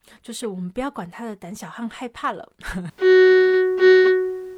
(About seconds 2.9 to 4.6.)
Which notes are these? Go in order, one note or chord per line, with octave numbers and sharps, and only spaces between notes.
F#4
F#4